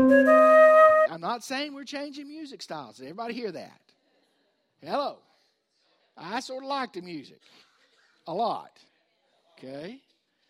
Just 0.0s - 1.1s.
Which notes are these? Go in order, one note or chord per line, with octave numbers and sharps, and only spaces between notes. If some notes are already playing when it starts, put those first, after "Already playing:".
Already playing: C4
C#5
D#5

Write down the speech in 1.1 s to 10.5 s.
I'm not saying we're changing music styles. Did everybody hear that? Hello. I sort of like the music a lot. Okay?